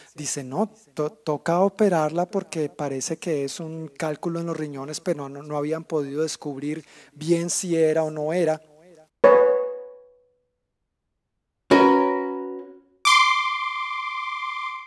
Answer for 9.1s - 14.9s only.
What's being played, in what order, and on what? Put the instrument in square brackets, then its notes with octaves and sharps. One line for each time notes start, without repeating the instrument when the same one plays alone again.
[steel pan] B4 C#5
[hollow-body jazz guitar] C#4 F#4 A#4 B4
[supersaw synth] C6 D6